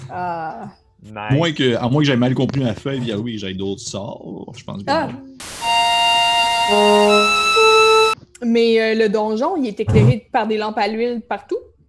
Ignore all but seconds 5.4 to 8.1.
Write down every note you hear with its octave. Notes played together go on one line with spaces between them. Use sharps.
F5 A#5
G#3
E6
A4